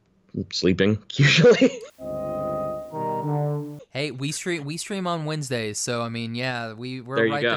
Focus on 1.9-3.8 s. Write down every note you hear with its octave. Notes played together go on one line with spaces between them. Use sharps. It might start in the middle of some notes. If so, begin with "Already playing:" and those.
G1 C#2 C4 D#5
B2 D#3 G3 A#5
D3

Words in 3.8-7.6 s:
Hey, we stream we stream on Wednesdays, so I mean, yeah, we we're right go.